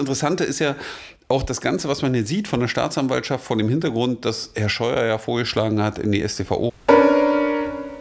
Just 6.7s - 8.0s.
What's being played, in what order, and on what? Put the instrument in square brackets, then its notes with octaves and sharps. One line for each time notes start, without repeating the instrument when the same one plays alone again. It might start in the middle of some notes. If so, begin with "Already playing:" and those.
[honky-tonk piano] C#4 D4 A#4 B4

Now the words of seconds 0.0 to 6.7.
Interessante ist ja, auch das Ganze, was man hier sieht von der Staatsanwaltschaft, vor dem Hintergrund, dass Herr Scheuer ja vorgeschlagen hat, in die StVO